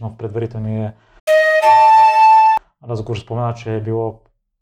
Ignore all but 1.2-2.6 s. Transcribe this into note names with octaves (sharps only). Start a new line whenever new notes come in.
D#5
A5